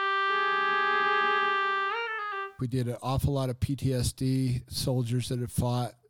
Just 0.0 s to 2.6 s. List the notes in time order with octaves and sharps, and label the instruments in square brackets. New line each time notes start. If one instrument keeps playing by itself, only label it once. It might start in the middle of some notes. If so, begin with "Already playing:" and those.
Already playing: [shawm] G4
[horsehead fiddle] G#4
[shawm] A#4
A4
G#4
G4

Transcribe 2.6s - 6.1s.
We did an awful lot of PTSD soldiers that had fought